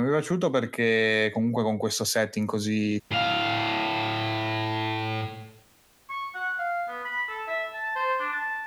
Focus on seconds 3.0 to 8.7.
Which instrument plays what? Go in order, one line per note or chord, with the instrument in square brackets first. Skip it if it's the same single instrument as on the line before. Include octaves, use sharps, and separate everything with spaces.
[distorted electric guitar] A2 F5
[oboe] C#6
F#5
F5
B3
B5
A4
E5
A5
C5
D4
A5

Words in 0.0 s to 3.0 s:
Mi è piaciuto perché, comunque, con questo setting così